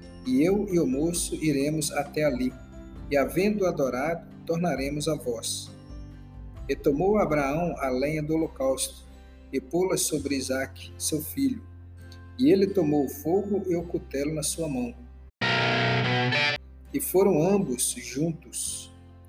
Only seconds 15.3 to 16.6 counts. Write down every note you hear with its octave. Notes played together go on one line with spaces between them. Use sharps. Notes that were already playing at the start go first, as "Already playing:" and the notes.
B1 A#4
B2
A4 D5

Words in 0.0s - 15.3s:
e eu e o moço iremos até ali, e havendo adorado, tornaremos a vós. E tomou Abraão a lenha do holocausto, e pô-la sobre Isaque, seu filho. E ele tomou o fogo e o cutelo na sua mão.